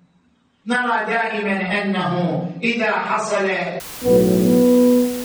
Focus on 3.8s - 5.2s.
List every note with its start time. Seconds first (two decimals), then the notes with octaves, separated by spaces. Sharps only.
4.03 B1 A2 F#3 B3
4.44 B3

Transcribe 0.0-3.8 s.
نرى دائما أنه إذا حصل